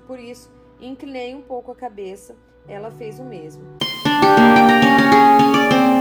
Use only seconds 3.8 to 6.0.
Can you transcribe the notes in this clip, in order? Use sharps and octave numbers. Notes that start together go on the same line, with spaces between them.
C6
D4
G4
A#3
G5
A#5
C#4
C#4
G#4
C#4
D5
C4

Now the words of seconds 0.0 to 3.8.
Por isso, inclinei um pouco a cabeça. Ela fez o mesmo